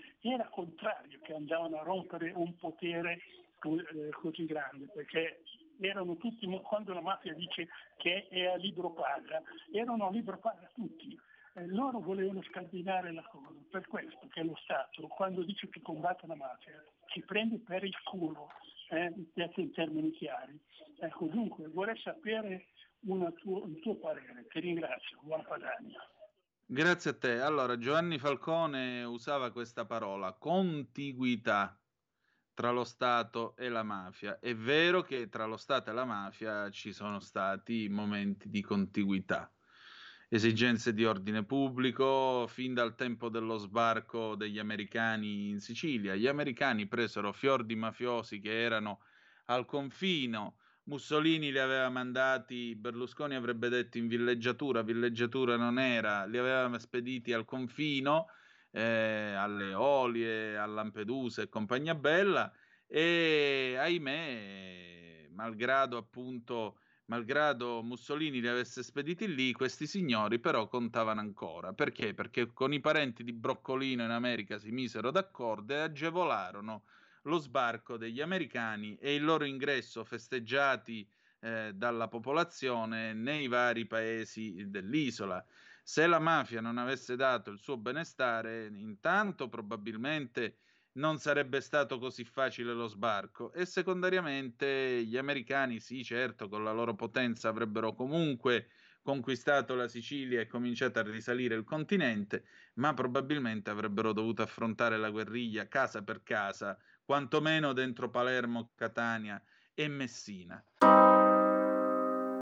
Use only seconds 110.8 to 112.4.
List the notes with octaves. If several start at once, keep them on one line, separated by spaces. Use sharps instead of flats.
G3 C4 D#4